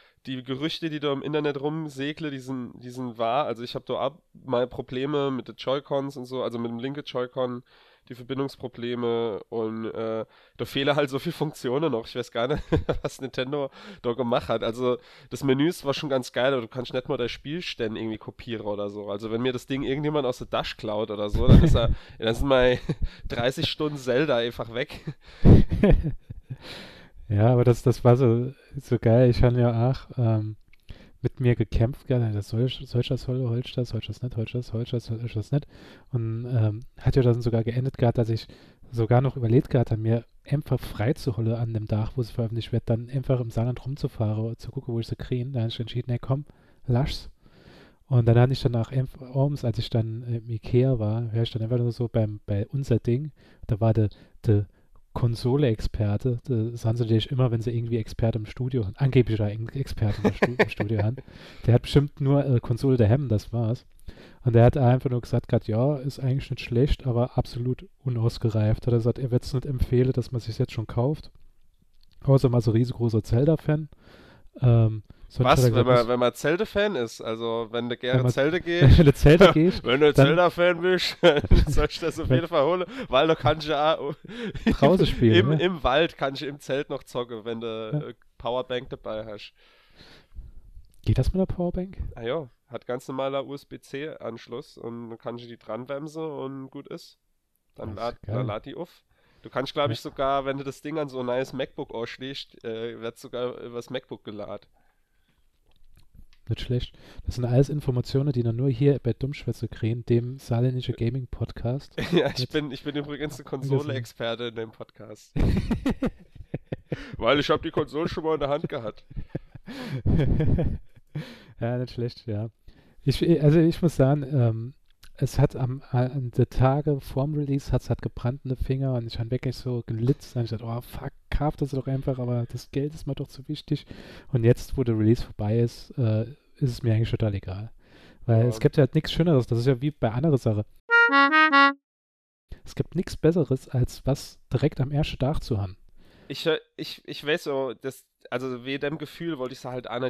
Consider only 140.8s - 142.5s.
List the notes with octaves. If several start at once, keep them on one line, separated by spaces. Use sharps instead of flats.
A#4
C#4
D#4
C#4